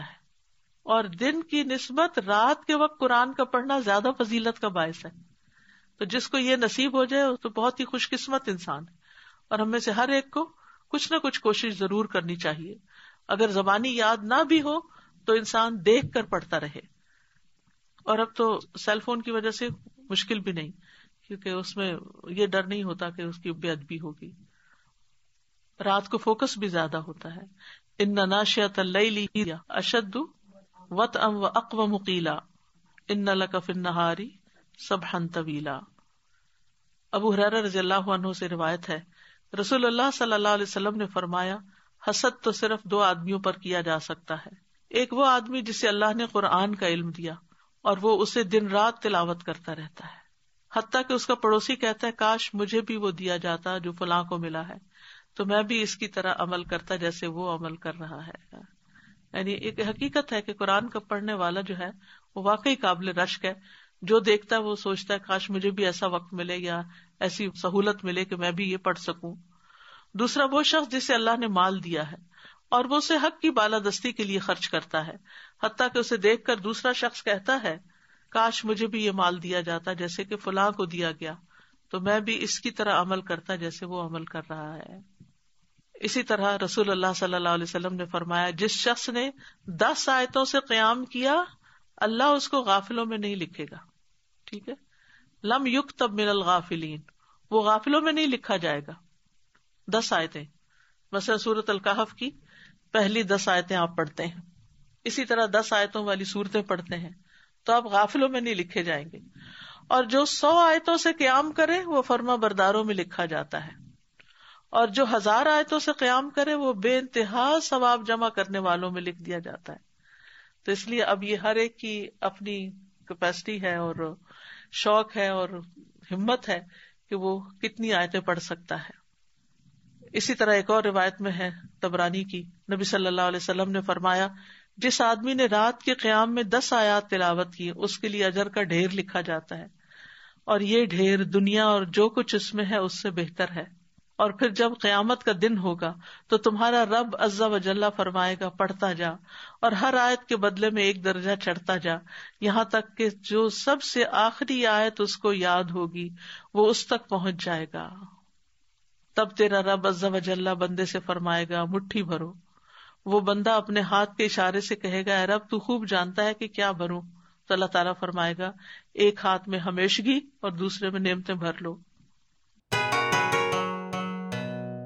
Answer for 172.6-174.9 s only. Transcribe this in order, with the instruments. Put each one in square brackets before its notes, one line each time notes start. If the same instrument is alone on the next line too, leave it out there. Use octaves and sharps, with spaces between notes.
[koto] B2 G#4 B4
F#4 A#4
F#3 G#4 B4
A#4 C#5
F#3
F#3
B2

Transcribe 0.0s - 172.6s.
ہے۔ اور دن کی نسبت رات کے وقت قرآن کا پڑھنا زیادہ فضیلت کا باعث ہے۔ تو جس کو یہ نصیب ہو جائے تو بہت ہی خوش قسمت انسان ہے۔ اور ہمیں سے ہر ایک کو کچھ نہ کچھ کوشش ضرور کرنی چاہیے۔ اگر زبانی یاد نہ بھی ہو، تو انسان دیکھ کر پڑھتا رہے۔ اور اب تو سیل فون کی وجہ سے مشکل بھی نہیں، کیونکہ اس میں یہ ڈر نہیں ہوتا کہ اس کی بے ادبی ہوگی۔ رات کو فوکس بھی زیادہ ہوتا ہے۔ ان ناشیات اشد وط ام و اقو مکیلا ان لکف نہاری سب ہن طویلا ابو حرار رضی اللہ عنہ سے روایت ہے، رسول اللہ صلی اللہ علیہ وسلم نے فرمایا، حسد تو صرف دو آدمیوں پر کیا جا سکتا ہے۔ ایک وہ آدمی جسے اللہ نے قرآن کا علم دیا، اور وہ اسے دن رات تلاوت کرتا رہتا ہے۔ حتیٰ کہ اس کا پڑوسی کہتا ہے، کاش مجھے بھی وہ دیا جاتا جو فلاں کو ملا ہے، تو میں بھی اس کی طرح عمل کرتا جیسے وہ عمل کر رہا ہے۔ یعنی ایک حقیقت ہے کہ قرآن کا پڑھنے والا جو ہے وہ واقعی قابل رشک ہے۔ جو دیکھتا ہے وہ سوچتا ہے، کاش مجھے بھی ایسا وقت ملے یا ایسی سہولت ملے کہ میں بھی یہ پڑھ سکوں۔ دوسرا، وہ شخص جسے اللہ نے مال دیا ہے اور وہ اسے حق کی بالادستی کے لیے خرچ کرتا ہے۔ حتیٰ کہ اسے دیکھ کر دوسرا شخص کہتا ہے، کاش مجھے بھی یہ مال دیا جاتا جیسے کہ فلاں کو دیا گیا۔ تو میں بھی اس کی طرح عمل کرتا جیسے وہ عمل کر رہا ہے۔ اسی طرح رسول اللہ صلی اللہ علیہ وسلم نے فرمایا، جس شخص نے دس آیتوں سے قیام کیا، اللہ اس کو غافلوں میں نہیں لکھے گا۔ ٹھیک ہے؟ لم یق تب من الغافلین۔ وہ غافلوں میں نہیں لکھا جائے گا۔ دس آیتیں۔ بس سورت القحف کی پہلی دس آیتیں آپ پڑھتے ہیں۔ اسی طرح دس آیتوں والی صورتیں پڑھتے ہیں۔ تو آپ غافلوں میں نہیں لکھے جائیں گے۔ اور جو سو آیتوں سے قیام کرے، وہ فرما برداروں میں لکھا جاتا ہے۔ اور جو ہزار آیتوں سے قیام کرے وہ بے انتہا ثواب جمع کرنے والوں میں لکھ دیا جاتا ہے۔ تو اس لیے اب یہ ہر ایک کی اپنی کیپیسٹی ہے اور شوق ہے اور ہمت ہے کہ وہ کتنی آیتیں پڑھ سکتا ہے۔ اسی طرح ایک اور روایت میں ہے تبرانی کی۔ نبی صلی اللہ علیہ وسلم نے فرمایا، جس آدمی نے رات کے قیام میں دس آیات تلاوت کی، اس کے لیے اجر کا ڈھیر لکھا جاتا ہے۔ اور یہ ڈھیر دنیا اور جو کچھ اس میں ہے، اس سے بہتر ہے۔ اور پھر جب قیامت کا دن ہوگا تو تمہارا رب عزا وجاللہ فرمائے گا، پڑھتا جا اور ہر آیت کے بدلے میں ایک درجہ چڑھتا جا۔ یہاں تک کہ جو سب سے آخری آیت اس کو یاد ہوگی، وہ اس تک پہنچ جائے گا۔ تب تیرا رب عزا وجاللہ بندے سے فرمائے گا، مٹھی بھرو۔ وہ بندہ اپنے ہاتھ کے اشارے سے کہے گا رب تو خوب جانتا ہے کہ کیا بھروں۔ تو اللہ تعالیٰ فرمائے گا، ایک ہاتھ میں ہمیشگی اور دوسرے میں نعمتیں بھر لو۔